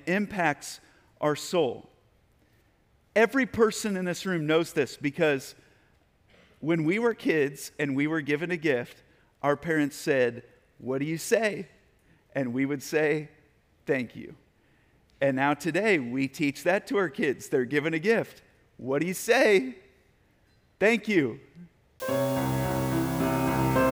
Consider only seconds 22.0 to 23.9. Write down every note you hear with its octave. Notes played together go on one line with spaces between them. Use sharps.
C5
C3 C#5
C2
C2
E3
C3
C2
C3 C5